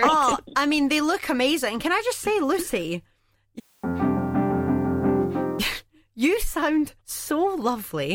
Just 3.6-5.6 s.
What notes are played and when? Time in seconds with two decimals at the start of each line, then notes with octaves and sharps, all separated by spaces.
3.84 F2
4.00 C3 G3 D4 G4
4.17 F2
4.34 C3 G3 D4 G4
4.50 F2
4.68 C3 G3 D4 G4
4.85 F2
5.01 C3 G3 D4 G4
5.18 F3
5.35 C4 D#4 G4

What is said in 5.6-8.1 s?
You sound so lovely.